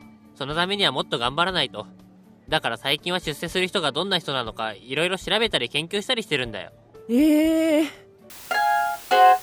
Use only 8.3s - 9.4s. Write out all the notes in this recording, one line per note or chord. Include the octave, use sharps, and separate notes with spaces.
F5 G#5
F#4 G#4 C5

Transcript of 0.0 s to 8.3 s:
そのためにはもっと頑張らないと。だから最近は出世する人がどんな人なのか、いろいろ調べたり研究したりしてるんだよ。ええー、